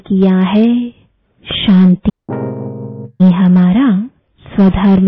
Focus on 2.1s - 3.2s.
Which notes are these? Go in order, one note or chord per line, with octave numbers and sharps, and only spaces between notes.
A2 C3 G#3 A#4